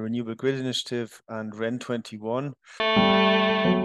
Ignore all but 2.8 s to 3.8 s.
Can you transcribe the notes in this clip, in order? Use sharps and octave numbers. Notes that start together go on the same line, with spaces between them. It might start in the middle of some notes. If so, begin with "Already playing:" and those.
Already playing: A3
G3
F#3